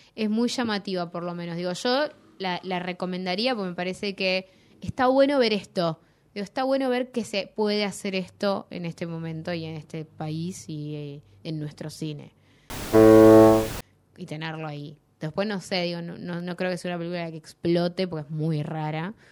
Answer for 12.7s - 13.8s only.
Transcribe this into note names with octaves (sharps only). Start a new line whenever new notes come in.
A2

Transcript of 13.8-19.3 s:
Y tenerlo ahí. Después no sé, digo, no, no, no creo que sea una película que explote porque es muy rara.